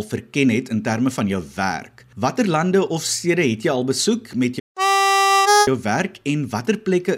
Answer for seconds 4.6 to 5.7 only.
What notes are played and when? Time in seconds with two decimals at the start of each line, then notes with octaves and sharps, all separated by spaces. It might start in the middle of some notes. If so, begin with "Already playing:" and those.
4.79 G4
5.47 G#4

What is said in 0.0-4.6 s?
verken het in terme van jou werk. Watter lande of stede het jy al besoek met